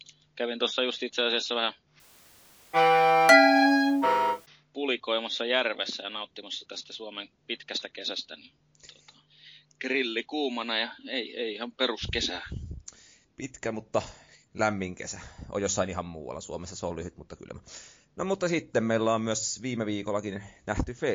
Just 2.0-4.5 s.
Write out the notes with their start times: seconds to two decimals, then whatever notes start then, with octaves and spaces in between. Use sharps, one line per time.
2.74 E3 G5
3.29 C#4 E5 G#5 F6 B6
4.02 G#2 C3 E3 A#5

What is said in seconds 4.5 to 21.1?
pulikoimassa järvessä ja nauttimassa tästä Suomen pitkästä kesästä. Niin, tota, grilli kuumana ja ei, ei ihan peruskesää. Pitkä, mutta lämmin kesä. On jossain ihan muualla Suomessa, se on lyhyt, mutta kylmä. No mutta sitten meillä on myös viime viikollakin nähty